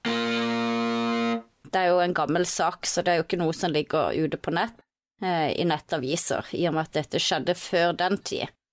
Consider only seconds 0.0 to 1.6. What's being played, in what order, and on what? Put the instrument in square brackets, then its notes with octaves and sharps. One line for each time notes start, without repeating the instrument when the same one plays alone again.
[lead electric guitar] A#3 F4